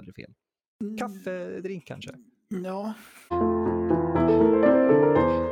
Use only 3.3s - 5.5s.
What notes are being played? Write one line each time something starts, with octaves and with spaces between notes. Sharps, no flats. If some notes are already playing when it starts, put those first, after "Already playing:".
Already playing: F2 F4
A3
F2
E3
E2 E4
A4
A3 A#4
C5
C4 D5
C5
D3 A4
A#4
E2 C5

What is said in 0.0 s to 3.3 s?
aldrig fel. Mm. Kaffedrink kanske? Ja.